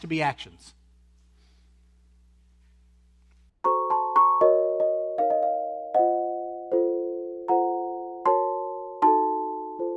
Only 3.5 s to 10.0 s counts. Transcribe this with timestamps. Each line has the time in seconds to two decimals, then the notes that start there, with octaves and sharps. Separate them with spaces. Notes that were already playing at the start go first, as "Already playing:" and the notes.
3.64 F#4 A4 C5 A#5 C#6
3.90 A5 C6
4.16 A#5 C#6
4.41 F#4 A#4 C#5 D#5
4.80 D#5
5.18 D#4 A#4 C#5 F5
5.30 D#5
5.43 F5
5.95 F4 C5 D#5 F#5
6.72 F4 A4 C5
7.48 F4 A4 C5 F#5 A#5
8.26 F#4 A#4 C#5 A5 C6
9.02 D#4 F#4 A4 A5 C6
9.79 F4 A4 C5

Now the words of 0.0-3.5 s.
to be actions.